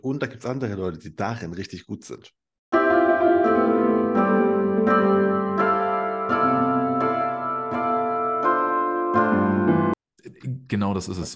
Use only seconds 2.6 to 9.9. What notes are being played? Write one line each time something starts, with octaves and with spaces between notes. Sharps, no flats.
C4 E4 G4 D5
F4
E4
F4
E4
A3 C4 G4 D5
B3
A3
B3
A3
G3 C4 G4 D5
A3
G3
A3
G3 C4 G4 D5
E4 A4 D5 F5
B2 E4 A4 D5 F5
C3
B2
E4 A4 D5 F5
B2 E4 A4 D5 F5
D4 F4 C5
A2 D4 F4 C5
G2
E3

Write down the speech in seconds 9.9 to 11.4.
Genau das ist es.